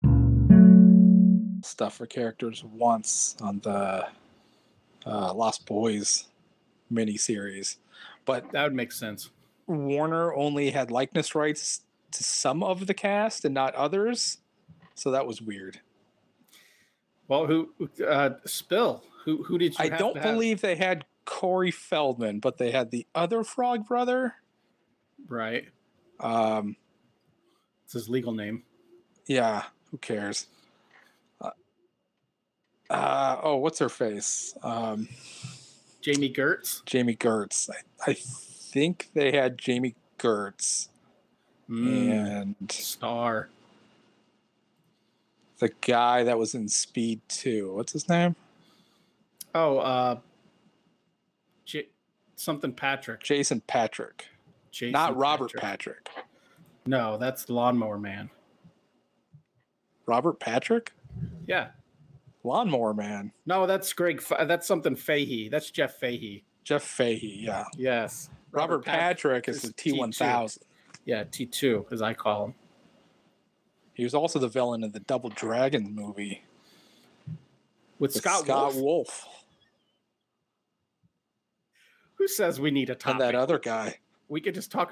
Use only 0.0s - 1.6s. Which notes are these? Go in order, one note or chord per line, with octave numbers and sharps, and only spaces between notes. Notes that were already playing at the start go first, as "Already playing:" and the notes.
C#2 A#2
F#3 A3